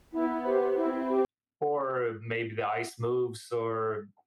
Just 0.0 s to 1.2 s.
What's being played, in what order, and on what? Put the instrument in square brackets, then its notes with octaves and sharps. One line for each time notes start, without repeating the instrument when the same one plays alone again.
[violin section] B3 [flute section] E4
[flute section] G4 C5
[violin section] C4 [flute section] E4
[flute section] G4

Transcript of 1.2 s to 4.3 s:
or maybe the ice moves or